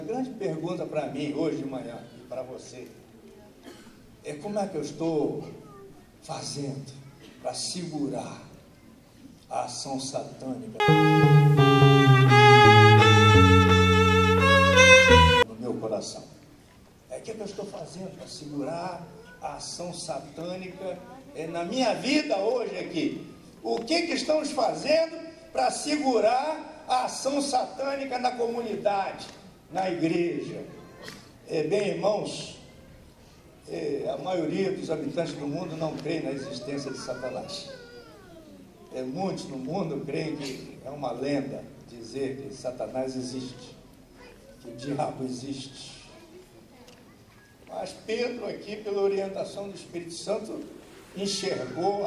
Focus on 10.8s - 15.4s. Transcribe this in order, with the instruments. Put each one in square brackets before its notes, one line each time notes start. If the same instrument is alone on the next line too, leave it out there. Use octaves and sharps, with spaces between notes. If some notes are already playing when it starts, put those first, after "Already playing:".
Already playing: [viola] G#4
[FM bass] D#3
D3
[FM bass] C#3 [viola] G4
[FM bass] C#3
C3
[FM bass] B2 [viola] G#4
[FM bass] A2
[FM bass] G#2 [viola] A4
[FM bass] F#2
[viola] A4
C#5
C5
[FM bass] E2 [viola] B4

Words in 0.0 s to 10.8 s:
grande pergunta para mim hoje de manhã e para você é como é que eu estou fazendo para segurar a ação satânica